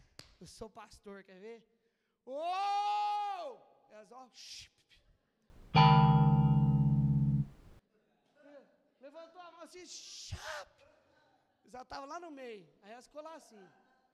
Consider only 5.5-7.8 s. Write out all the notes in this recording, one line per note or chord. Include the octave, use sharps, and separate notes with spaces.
C#2 D#3 A#4 G5 A5 B5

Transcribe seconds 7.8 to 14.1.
levantou a mão assim, chap! Já estava lá no meio. Aí ela ficou lá assim,